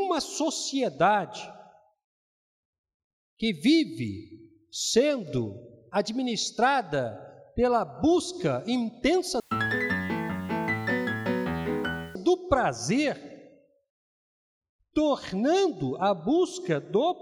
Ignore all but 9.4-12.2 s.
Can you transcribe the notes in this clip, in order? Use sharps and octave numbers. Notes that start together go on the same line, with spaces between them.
A2 E6
G#6
G#3 B3 A6
B6
F#2 A6
E3 A3
F#2
E3 A3
A2 B6
F#3 B3 A6
A2 G#6
F#3 B3
E2
D#3 G#3 B3
E2 F#6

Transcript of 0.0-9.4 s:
uma sociedade que vive sendo administrada pela busca intensa